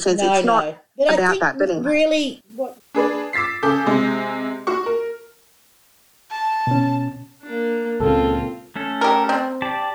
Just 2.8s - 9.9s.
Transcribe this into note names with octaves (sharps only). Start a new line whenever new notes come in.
D4 G#4 B4 D5
D6 E6 A6 B6 C7
C#3 A4 D6 G6
C3 G#3
F#4 C#6
A#4
A5
B2 C#4
A#3 D4
C#2 A#2 C#3 C4 F4 A4
A3 C#4 A4
G4 A#4
C4
G4 D5 A5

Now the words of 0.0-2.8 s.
sense. No, it's no. not But I about think that. But anyway. really, what